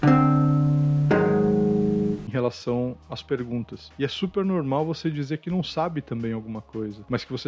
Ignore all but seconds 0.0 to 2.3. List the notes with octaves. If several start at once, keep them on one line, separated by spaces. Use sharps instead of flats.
D3 C4
G#2 D#3 F#3 G#3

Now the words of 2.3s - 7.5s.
relação às perguntas. E é super normal você dizer que não sabe também alguma coisa, mas que você